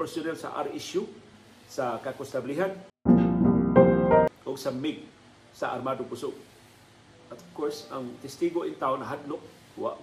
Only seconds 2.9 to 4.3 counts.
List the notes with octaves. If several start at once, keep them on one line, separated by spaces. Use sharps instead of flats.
C2 A#2 F3
C2 A#2 F3
C2 A#2 F3 G4 C5
A#4 D#5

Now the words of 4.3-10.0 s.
o sa MIG sa Armado Pusog. At of course, ang testigo in town hadlok, wa